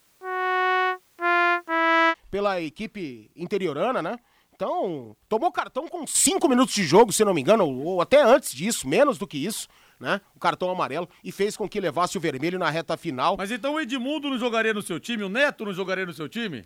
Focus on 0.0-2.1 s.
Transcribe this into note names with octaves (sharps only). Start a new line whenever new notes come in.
F#4
F4
E4